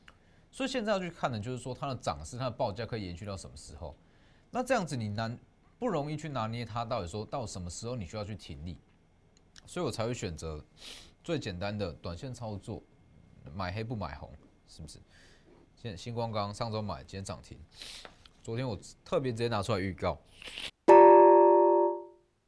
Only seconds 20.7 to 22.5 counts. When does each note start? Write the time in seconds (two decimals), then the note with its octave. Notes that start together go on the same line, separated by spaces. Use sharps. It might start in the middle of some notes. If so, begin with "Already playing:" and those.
20.88 F4 G4 D5 A5 A#5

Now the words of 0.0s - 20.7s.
所以现在要去看的，就是说它的涨势、它的报价可以延续到什么时候？那这样子你难。不容易去拿捏它到底说到什么时候你需要去停利，所以我才会选择最简单的短线操作，买黑不买红，是不是？现在星光刚上周买，今天涨停，昨天我特别直接拿出来预告，